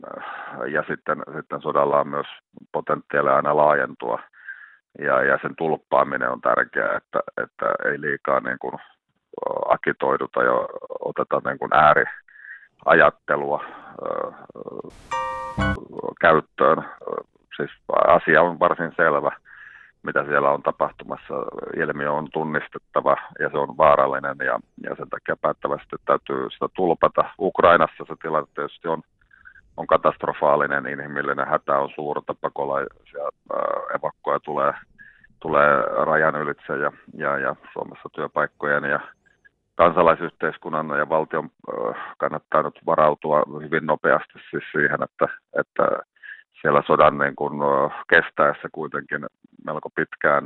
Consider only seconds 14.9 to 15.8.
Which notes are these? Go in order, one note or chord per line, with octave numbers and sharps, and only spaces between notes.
C5 A#5 D6
C2 G2 C5 E5 C#6 F#6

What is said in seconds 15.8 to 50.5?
käyttöön. Siis asia on varsin selvä mitä siellä on tapahtumassa. Ilmiö on tunnistettava ja se on vaarallinen ja, ja sen takia päättävästi täytyy sitä tulpata. Ukrainassa se tilanne tietysti on, on katastrofaalinen, inhimillinen hätä on suurta, pakolaisia äh, evakkoja tulee, tulee rajan ylitse ja, ja, ja Suomessa työpaikkojen ja kansalaisyhteiskunnan ja valtion äh, kannattaa nyt varautua hyvin nopeasti siis siihen, että, että siellä sodan niin kun, kestäessä kuitenkin melko pitkään,